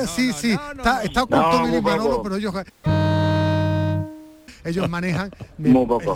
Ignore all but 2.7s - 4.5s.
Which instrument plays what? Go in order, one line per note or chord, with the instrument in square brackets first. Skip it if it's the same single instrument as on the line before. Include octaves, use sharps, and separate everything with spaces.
[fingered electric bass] G2 D#3 [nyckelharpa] D#4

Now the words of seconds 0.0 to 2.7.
de- sí, sí, está, está oculto Mili. Manolo, pero ellos,